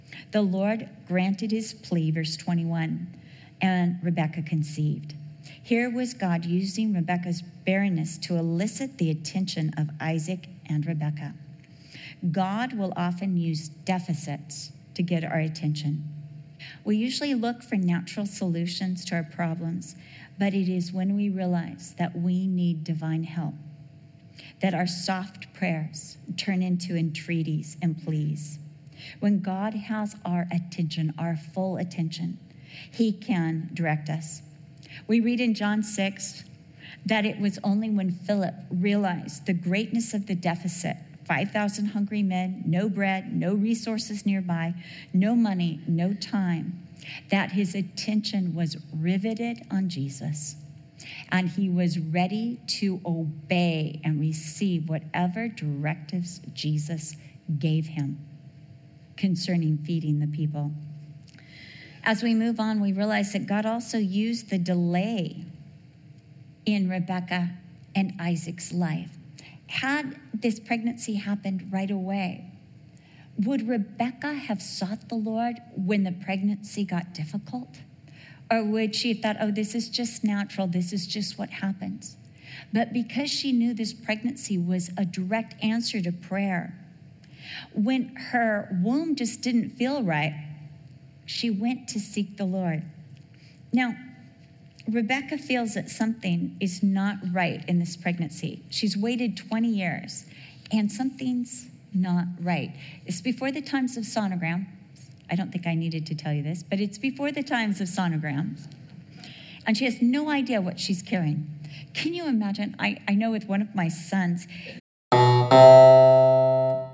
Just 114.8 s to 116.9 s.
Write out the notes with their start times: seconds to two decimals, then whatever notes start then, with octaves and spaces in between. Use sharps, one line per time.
115.12 B2
115.51 C3